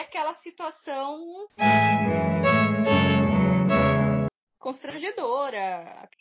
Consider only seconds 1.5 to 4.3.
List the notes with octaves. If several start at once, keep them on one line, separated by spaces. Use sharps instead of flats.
A2 E3 G#3 E5 G#5
F#2 E3 G#3
A2 G#3 C#5 E5
F#2 C#3 G#3 A4 C#5
E2 C#3 F#3
E2 C#3 E3 G#3 C#5 E5